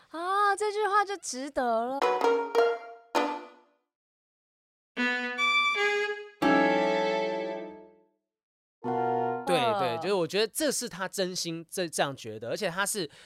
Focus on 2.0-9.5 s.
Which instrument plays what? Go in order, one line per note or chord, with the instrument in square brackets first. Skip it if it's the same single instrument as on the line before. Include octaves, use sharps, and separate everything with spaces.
[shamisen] F#3 B4
C#3 A#4
A#4 F5
B3 D4 F4
[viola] B3
D6
G#4
[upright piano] F3 G3 D#4 [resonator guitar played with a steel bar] C#4 [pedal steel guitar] E4 G4 [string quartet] A4 E5
[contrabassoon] B2 [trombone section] F4 A#4 [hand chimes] F#5 A5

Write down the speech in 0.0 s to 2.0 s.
啊！这句话就值得了。